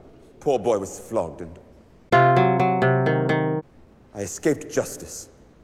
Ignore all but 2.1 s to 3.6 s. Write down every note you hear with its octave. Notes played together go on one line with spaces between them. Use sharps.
C3 F4
F#3
F#3
C3
D#3
D#3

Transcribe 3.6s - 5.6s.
I escaped justice.